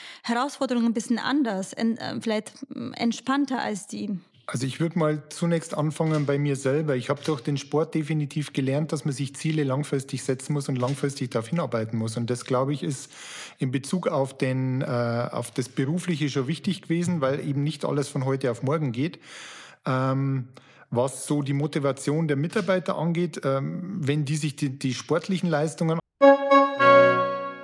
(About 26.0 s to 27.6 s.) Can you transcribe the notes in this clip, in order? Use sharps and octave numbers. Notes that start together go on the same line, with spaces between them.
C#4 C#5
C#4 C#5
B2 F#3 C#4 C#5